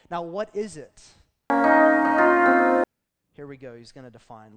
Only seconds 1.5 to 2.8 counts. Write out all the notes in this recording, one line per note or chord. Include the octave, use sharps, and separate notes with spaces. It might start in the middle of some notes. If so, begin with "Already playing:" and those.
Already playing: A#3 C#4
D#4
D#4
F4
C4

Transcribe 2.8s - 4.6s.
Here we go. He's going to define.